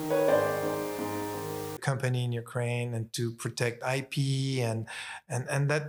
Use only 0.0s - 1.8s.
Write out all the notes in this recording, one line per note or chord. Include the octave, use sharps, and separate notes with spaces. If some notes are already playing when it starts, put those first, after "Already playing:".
Already playing: D#3
B4 C#5
G#2 C5 D5
G#2
G#2
D#3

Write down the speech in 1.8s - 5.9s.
company in Ukraine and to protect IP, and and and that